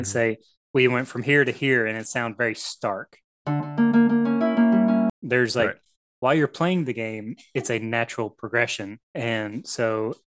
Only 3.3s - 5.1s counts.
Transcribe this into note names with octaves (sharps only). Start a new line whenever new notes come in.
D3
D3
A#3
A#3
A#3
C#4
E4
A#3
G3
C#4